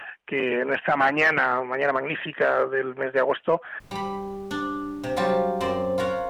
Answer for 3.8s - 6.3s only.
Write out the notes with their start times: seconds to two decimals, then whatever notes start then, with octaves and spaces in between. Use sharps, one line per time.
3.91 G3 B5
4.51 D4
5.03 C3
5.16 F#3 G3 F4 G4 E5 A5
5.60 F#2 C4 D5 C6
5.98 F4 A#4 C#5 F#5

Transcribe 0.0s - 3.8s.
que en esta mañana, mañana magnífica del mes de agosto,